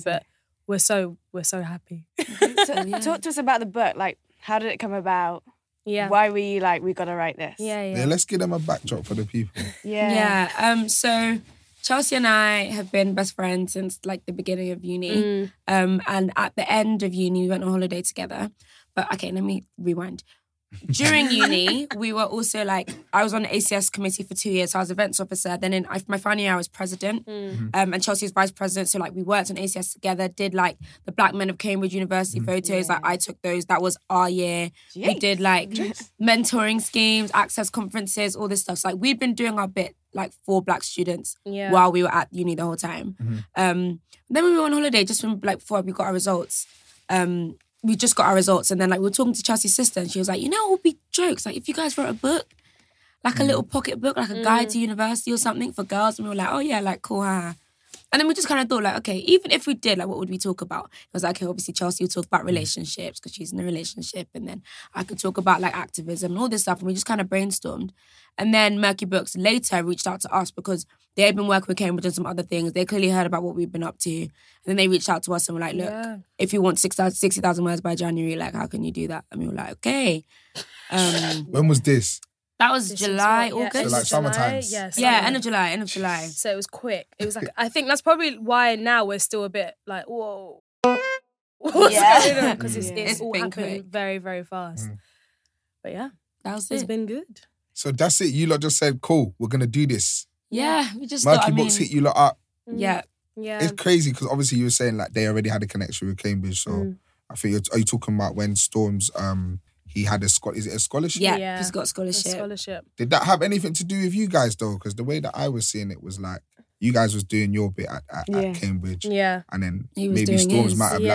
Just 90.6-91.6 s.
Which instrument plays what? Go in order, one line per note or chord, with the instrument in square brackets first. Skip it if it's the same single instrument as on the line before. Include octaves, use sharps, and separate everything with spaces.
[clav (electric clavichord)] B3 [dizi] B4
[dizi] C5